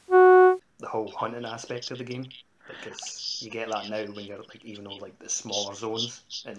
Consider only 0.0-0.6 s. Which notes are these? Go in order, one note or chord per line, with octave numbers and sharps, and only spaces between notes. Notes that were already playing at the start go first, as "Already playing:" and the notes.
F#4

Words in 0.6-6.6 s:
the whole hunting aspect of the game? Because you get that now when you're like even though like the smaller zones and